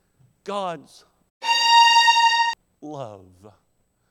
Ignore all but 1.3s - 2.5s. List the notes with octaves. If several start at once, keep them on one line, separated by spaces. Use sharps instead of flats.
A#5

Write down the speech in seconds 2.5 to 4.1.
love.